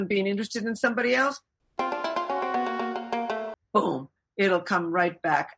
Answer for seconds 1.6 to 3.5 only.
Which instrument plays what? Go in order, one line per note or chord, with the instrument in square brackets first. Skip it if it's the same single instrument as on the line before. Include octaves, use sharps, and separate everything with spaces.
[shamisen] C4 [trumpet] F4
[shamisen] D4
E4
F4
[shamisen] C#4 [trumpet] F#4
[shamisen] C4
B3
A#3
A#3
A#3
A#3
A3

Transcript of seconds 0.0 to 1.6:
being interested in somebody else